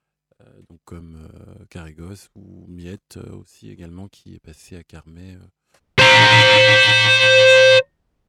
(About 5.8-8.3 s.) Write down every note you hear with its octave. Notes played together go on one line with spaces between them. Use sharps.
C5 A#5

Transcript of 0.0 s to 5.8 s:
euh, comme euh, ou Miette euh, aussi également, qui est passé à Carmet